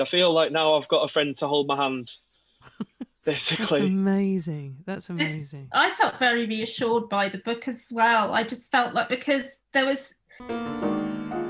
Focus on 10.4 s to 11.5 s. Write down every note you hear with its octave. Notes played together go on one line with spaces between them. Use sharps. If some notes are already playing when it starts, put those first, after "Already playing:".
Already playing: B3
A#3
D3
D#3 G#3 D#4 F#4 A#4 D5
F4 G#4 D#5 F#5